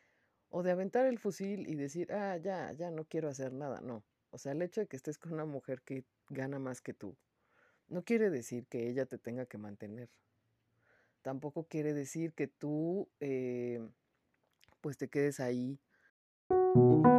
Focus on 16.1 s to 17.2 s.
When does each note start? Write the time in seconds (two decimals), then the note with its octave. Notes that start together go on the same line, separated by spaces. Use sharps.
16.50 F#4
16.75 B2
16.90 D#3
17.04 B3